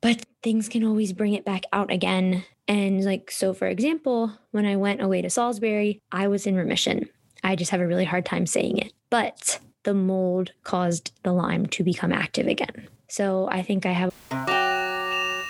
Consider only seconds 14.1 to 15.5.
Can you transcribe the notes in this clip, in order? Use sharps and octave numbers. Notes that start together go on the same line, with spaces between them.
C3
F#3 G5 D6 A#6 F7
E7 F7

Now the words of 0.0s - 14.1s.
But things can always bring it back out again. And like so for example when i went away to salisbury i was in remission. I just have a really hard time saying it. But the mold caused the lyme to become active again so I think I have